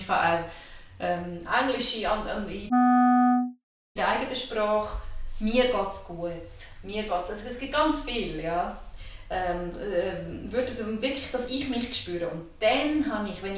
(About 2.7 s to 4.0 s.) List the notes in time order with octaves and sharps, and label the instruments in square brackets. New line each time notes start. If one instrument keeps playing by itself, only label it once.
[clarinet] B3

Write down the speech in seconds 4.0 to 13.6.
der eigenen Sprache. Mir geht es gut, mir geht's, also es gibt ganz viel, ja ähm, äh, würde wirklich, dass ich mich spüre. Und dann habe ich, wenn